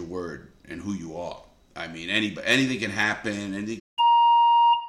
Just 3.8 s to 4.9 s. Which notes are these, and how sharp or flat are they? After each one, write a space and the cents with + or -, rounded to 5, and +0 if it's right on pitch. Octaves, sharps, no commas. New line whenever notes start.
A#5 +15